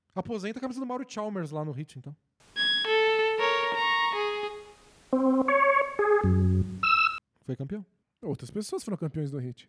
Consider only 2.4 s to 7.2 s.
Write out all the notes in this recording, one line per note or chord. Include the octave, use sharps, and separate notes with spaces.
G#6
A4
A#4 C#5
A#5 C#6
G#4
C4
C#5
G#4
F#2
E6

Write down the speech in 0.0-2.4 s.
Aposenta a camisa do Mauro Chalmers lá no Hit, então.